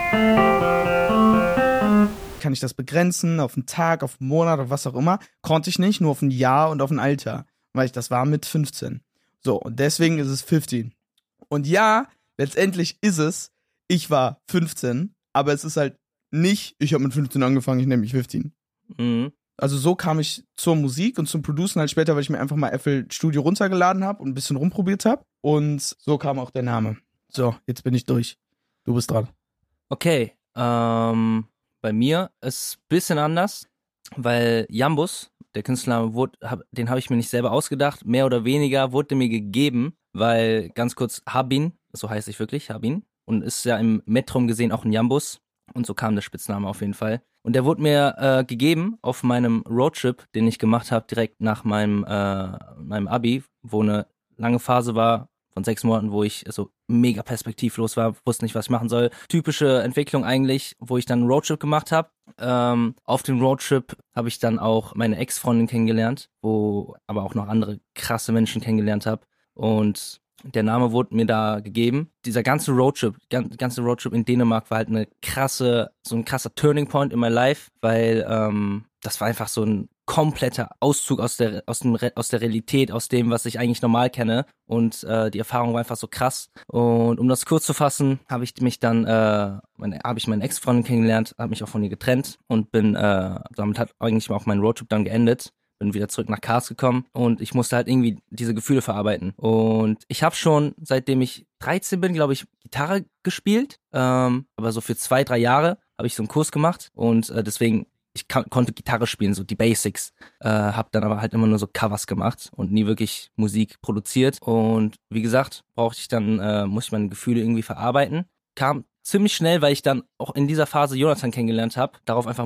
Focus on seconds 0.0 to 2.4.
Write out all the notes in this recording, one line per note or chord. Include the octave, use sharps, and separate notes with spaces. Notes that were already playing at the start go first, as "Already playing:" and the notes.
Already playing: F4
A3
F3 G4
F3
F3
A3
F3
C4
G#3